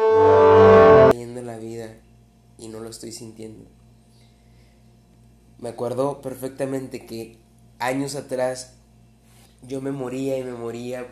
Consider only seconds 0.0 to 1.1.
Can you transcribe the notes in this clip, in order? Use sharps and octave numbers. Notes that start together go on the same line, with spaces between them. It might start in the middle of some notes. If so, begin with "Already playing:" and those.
Already playing: A3
G2
G3
G2
G3
F2
C3